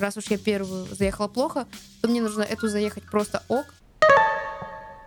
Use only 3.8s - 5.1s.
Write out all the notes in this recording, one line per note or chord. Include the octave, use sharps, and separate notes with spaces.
D#5
C#5
A5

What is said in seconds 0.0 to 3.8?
раз уж я первую заехала плохо, то мне нужно эту заехать просто ок